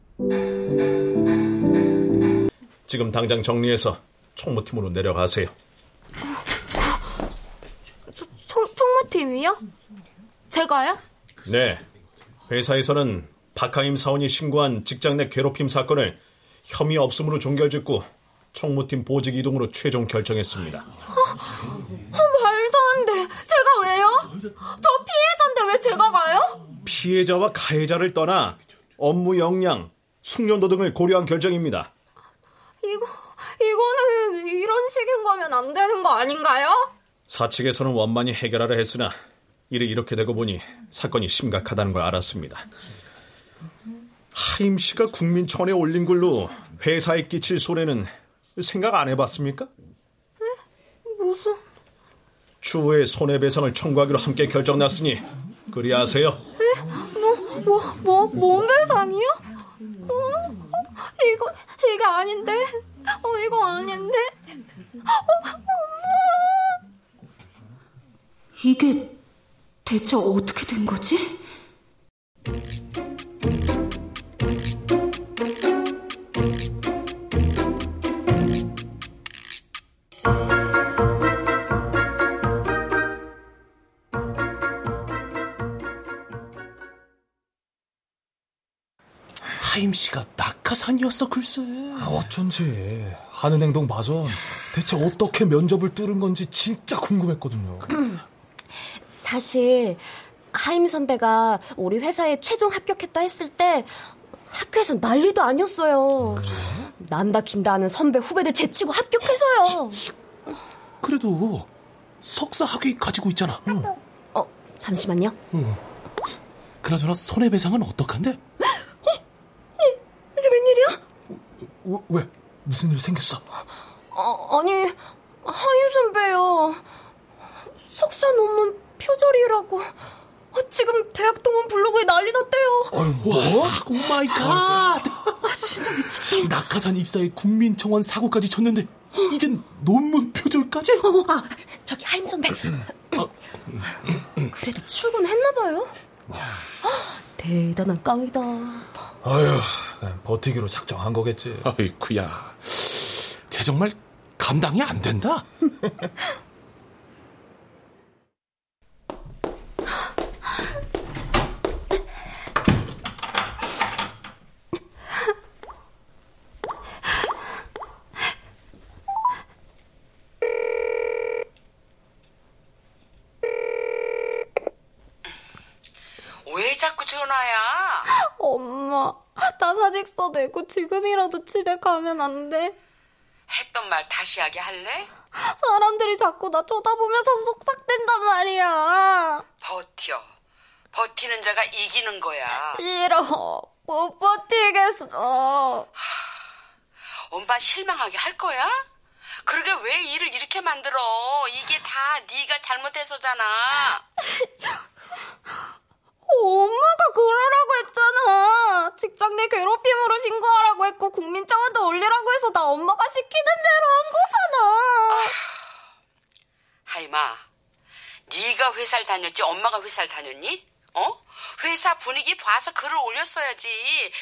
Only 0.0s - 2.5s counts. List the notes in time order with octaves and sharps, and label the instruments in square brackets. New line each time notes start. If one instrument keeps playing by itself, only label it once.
[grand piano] G3 B3 G4
D3 B3 G4
A2 A3 E4
E3 G3 D4
A2 G3 D4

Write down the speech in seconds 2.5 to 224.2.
지금 당장 정리해서 총무팀으로 내려가세요. 총, 총무팀이요? 제가요? 네. 회사에서는 박하임 사원이 신고한 직장 내 괴롭힘 사건을 혐의 없음으로 종결짓고 총무팀 보직 이동으로 최종 결정했습니다. 어, 안 돼. 제가 왜요? 저 피해자인데 왜 제가 가요? 피해자와 가해자를 떠나 업무 역량, 숙련도 등을 고려한 결정입니다. 이거, 이거는 이런 식인 거면 안 되는 거 아닌가요? 사측에서는 원만히 해결하려 했으나 일이 이렇게 되고 보니 사건이 심각하다는 걸 알았습니다. 하임 씨가 국민청원에 올린 글로 회사에 끼칠 손해는 생각 안 해봤습니까? 추후에 손해배상을 청구하기로 함께 결정났으니 그리하세요. 뭐, 뭐, 뭐, 뭔 배상이요? 어, 이거, 이거 아닌데? 어, 이거 아닌데? 어, 엄마! 이게 대체 어떻게 된 거지? 하임 씨가 낙하산이었어 글쎄. 아, 어쩐지 하는 행동 맞아. 대체 어떻게 면접을 뚫은 건지 진짜 궁금했거든요. 사실 하임 선배가 우리 회사에 최종 합격했다 했을 때 학교에서 난리도 아니었어요. 난다 긴다 하는 선배 후배들 제치고 합격해서요. 그래도 석사 학위 가지고 있잖아. 어, 잠시만요. 응. 그나저나 손해배상은 어떡한데? 웬일이야? 왜, 왜? 무슨 일 생겼어? 어, 아니, 하임 선배요. 석사 논문 표절이라고. 어, 지금 대학 동문 블로그에 난리 났대요. 어휴, 뭐? Oh my God! 아, 진짜 미쳤어. 낙하산 입사에 국민청원 사고까지 쳤는데 이젠 논문 표절까지? 어, 아, 저기 하임 선배. 그래도 출근했나 봐요. 대단한 깡이다. 아휴, 버티기로 작정한 거겠지. 아이쿠야. 쟤 정말 감당이 안 된다? 왜 자꾸 전화야? 엄마, 나 사직서 내고 지금이라도 집에 가면 안 돼? 했던 말 다시 하게 할래? 사람들이 자꾸 나 쳐다보면서 속삭댄단 말이야. 버텨. 버티는 자가 이기는 거야. 싫어. 못 버티겠어. 엄마 실망하게 할 거야? 그러게 왜 일을 이렇게 만들어? 이게 다 네가 잘못해서잖아. 엄마가 그러라고 했잖아. 직장 내 괴롭힘으로 신고하라고 했고 국민청원도 올리라고 해서 나 엄마가 시키는 대로 한 거잖아. 하임아, 네가 회사를 다녔지 엄마가 회사를 다녔니? 어? 회사 분위기 봐서 글을 올렸어야지.